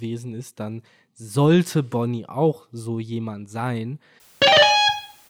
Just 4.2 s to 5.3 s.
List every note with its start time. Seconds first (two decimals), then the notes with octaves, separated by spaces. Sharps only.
4.42 C#5
4.47 G5
4.52 D#5
4.57 D5
4.62 G#5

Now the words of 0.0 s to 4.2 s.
Wesen ist, dann sollte Bonnie auch so jemand sein,